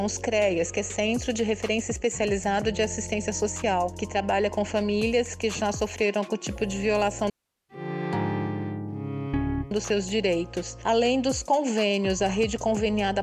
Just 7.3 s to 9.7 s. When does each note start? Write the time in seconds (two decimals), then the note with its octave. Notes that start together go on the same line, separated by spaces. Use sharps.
7.75 D3 F3 G4
8.13 G#2
8.92 C#3
9.34 D1 C#4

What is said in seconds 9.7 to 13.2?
dos seus direitos. Além dos convênios, a rede conveniada